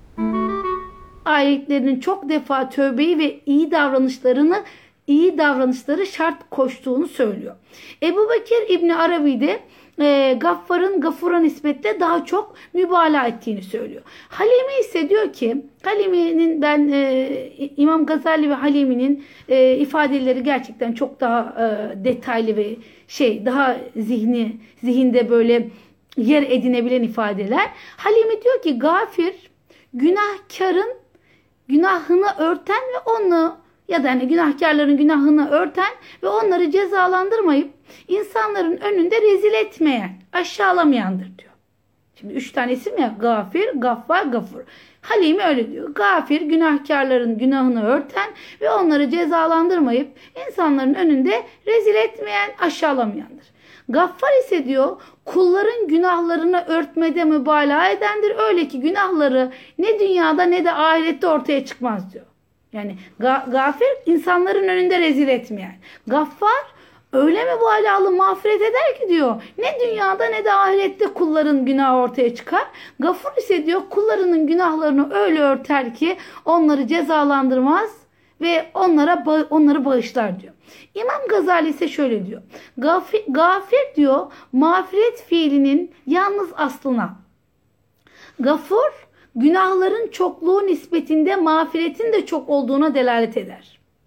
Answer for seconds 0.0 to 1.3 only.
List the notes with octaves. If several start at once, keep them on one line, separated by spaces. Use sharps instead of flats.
A3 E4
F#4
G4
F#4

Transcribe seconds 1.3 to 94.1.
ayetlerinin çok defa tövbeyi ve iyi davranışlarını iyi davranışları şart koştuğunu söylüyor. Ebu Bekir İbni Arabi de e, Gaffar'ın Gafur'a nispetle daha çok mübalağa ettiğini söylüyor. Halimi ise diyor ki Halimi'nin ben e, İmam Gazali ve Halimi'nin e, ifadeleri gerçekten çok daha e, detaylı ve şey daha zihni zihinde böyle yer edinebilen ifadeler. Halimi diyor ki gafir günahkarın günahını örten ve onu ya da hani günahkarların günahını örten ve onları cezalandırmayıp insanların önünde rezil etmeyen, aşağılamayandır diyor. Şimdi üç tane isim ya gafir, gaffar, gafur. Halime öyle diyor. Gafir günahkarların günahını örten ve onları cezalandırmayıp insanların önünde rezil etmeyen, aşağılamayandır. Gaffar ise diyor kulların günahlarını örtmede mübalağa edendir. Öyle ki günahları ne dünyada ne de ahirette ortaya çıkmaz diyor. Yani ga gafir insanların önünde rezil etmeyen. Gaffar öyle mi bu alalı mağfiret eder ki diyor. Ne dünyada ne de ahirette kulların günahı ortaya çıkar. Gafur ise diyor kullarının günahlarını öyle örter ki onları cezalandırmaz ve onlara onları bağışlar diyor. İmam Gazali ise şöyle diyor. Gafir, gafir diyor mağfiret fiilinin yalnız aslına. Gafur günahların çokluğu nispetinde mağfiretin de çok olduğuna delalet eder.